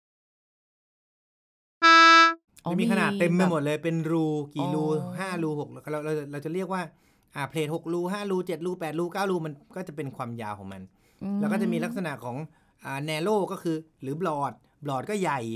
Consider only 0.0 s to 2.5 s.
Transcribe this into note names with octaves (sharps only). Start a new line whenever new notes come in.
E4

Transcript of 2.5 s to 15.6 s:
อ๋อจะมีขนาดมีเต็มไปแบบหมดเลยเป็นรูกี่รูอ๋อห้ารูหกเราเราเราจะเรียกว่าอ่าเพลทหกรูห้ารูเจ็ดรูแปดรูเก้ารูมันก็จะเป็นความยาวของมันอืมแล้วก็จะมีลักษณะของอ่าแนโรก็คือ หรือบลอดบลอดก็ใหญ่